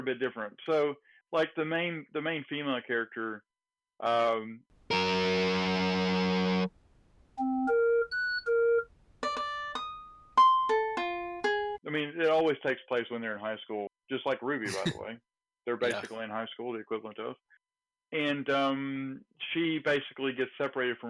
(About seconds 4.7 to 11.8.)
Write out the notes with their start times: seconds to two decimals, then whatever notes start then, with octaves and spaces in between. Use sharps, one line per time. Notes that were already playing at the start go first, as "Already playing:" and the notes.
4.91 F#3 A#4
7.38 C4
7.68 A#4
8.11 F#6
8.47 A#4
9.23 D5
9.37 D5
9.75 D#6
10.37 C6
10.69 A4
10.97 F4
11.44 G#4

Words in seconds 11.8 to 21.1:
I mean, it always takes place when they're in high school, just like RWBY, by the way. They're Yeah. basically in high school, the equivalent of. And um, she basically gets separated from